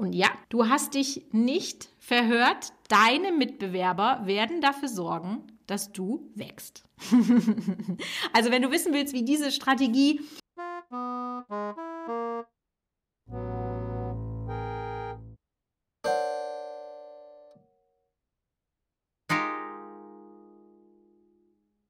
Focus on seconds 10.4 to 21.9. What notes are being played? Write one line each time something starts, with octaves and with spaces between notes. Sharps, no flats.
F4
B3
G#3
E4
A#3
A1 F#3 B3
G#4 A#4 G5
D4 A#4 C5 C#5 F#5
G#3 D#4 F4 G4 A#4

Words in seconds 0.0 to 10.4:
Und ja, du hast dich nicht verhört. Deine Mitbewerber werden dafür sorgen, dass du wächst. also wenn du wissen willst, wie diese Strategie